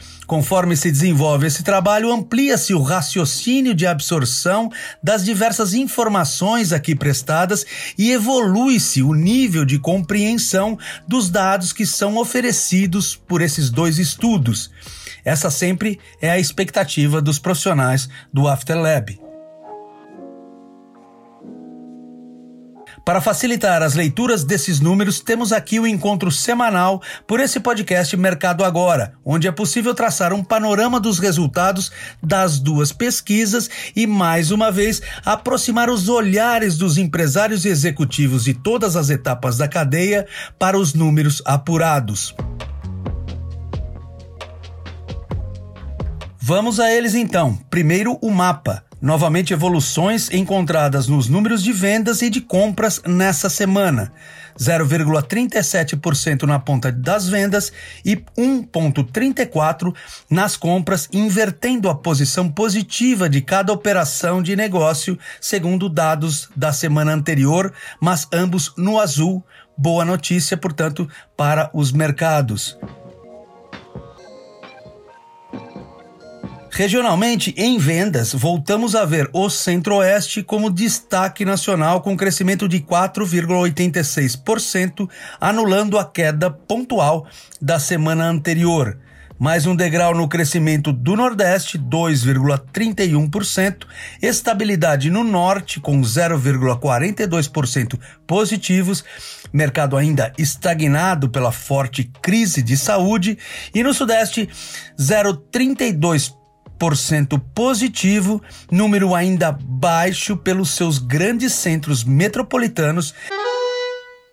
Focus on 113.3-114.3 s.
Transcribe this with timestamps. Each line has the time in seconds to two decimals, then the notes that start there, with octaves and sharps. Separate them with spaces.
113.31 G4
113.38 G#4
113.44 B4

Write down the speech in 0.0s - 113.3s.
Conforme se desenvolve esse trabalho, amplia-se o raciocínio de absorção das diversas informações aqui prestadas e evolui-se o nível de compreensão dos dados que são oferecidos por esses dois estudos. Essa sempre é a expectativa dos profissionais do Afterlab. Para facilitar as leituras desses números, temos aqui o encontro semanal por esse podcast Mercado Agora, onde é possível traçar um panorama dos resultados das duas pesquisas e, mais uma vez, aproximar os olhares dos empresários e executivos de todas as etapas da cadeia para os números apurados. Vamos a eles então. Primeiro, o mapa. Novamente, evoluções encontradas nos números de vendas e de compras nessa semana. 0,37% na ponta das vendas e 1,34% nas compras, invertendo a posição positiva de cada operação de negócio, segundo dados da semana anterior, mas ambos no azul. Boa notícia, portanto, para os mercados. Regionalmente, em vendas, voltamos a ver o Centro-Oeste como destaque nacional com crescimento de 4,86%, anulando a queda pontual da semana anterior. Mais um degrau no crescimento do Nordeste, 2,31%, estabilidade no Norte, com 0,42% positivos, mercado ainda estagnado pela forte crise de saúde, e no Sudeste, 0,32% positivo, número ainda baixo pelos seus grandes centros metropolitanos